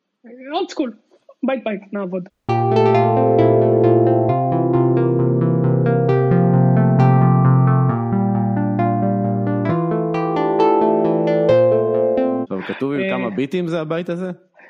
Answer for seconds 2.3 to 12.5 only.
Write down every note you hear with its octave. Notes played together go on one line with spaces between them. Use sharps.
A#2 G4
A3 A4
G4
A#2 F4
C4
A#2 E4
A3
A#2 F4
C4
C3 F4
E3
C3 F4
A#3
C3
E3
C3
A#3
C3 G4
F3
C3
A3
C3 G4
F3
C3
A3
A#2
G3
A#2
D4
A#2 F4
G3
A#2
D4
E4
E3 F4
A3
E3 G4
D4
E3 A4
A3
E3
D4
A#2 C5
A3
A#2
C4